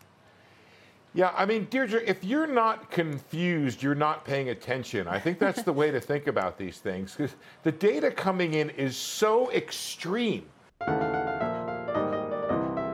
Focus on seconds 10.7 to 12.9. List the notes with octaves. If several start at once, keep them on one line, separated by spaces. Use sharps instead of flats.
F5
D#2 C#3 E3 A3 F#5
F5
F#5
F5
A#2 F3 A#3 E5
F5
D5
G#2 D#3 G3 A#3 D#5
D#5
D5
D5
C2 C3 E3 D#5
E5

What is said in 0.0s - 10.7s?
Yeah, I mean, Deirdre, if you're not confused, you're not paying attention. I think that's the way to think about these things because the data coming in is so extreme.